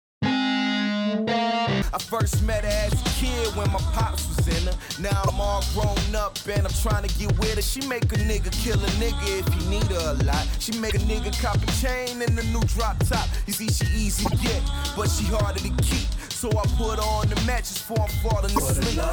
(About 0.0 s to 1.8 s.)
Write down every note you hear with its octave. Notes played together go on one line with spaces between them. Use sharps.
G#3 C4 G#5
A3
A#4 F5
C2 G3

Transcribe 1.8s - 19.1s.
I first met her as a kid when my pops was in her. Now I'm all grown up and I'm trying to get with her. She make a nigga kill a nigga if he need her a lot. She make a nigga cop a chain and a new drop top. You see, she easy to get, but she harder to keep. So I put on the matches before I'm falling asleep.